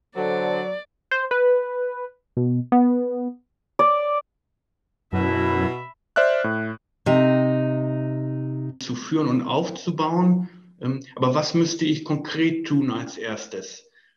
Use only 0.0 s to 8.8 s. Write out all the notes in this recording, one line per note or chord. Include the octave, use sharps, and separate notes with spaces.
D3 F#3 A4 C5 D5
C5
B4
B2
B3
D5
F#2 B2 E4 E5 B5
C5 D5 E5 F6 F#6
A2
C3 D#4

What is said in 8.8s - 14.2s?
zu führen und aufzubauen. Ähm, aber was müsste ich konkret tun als erstes?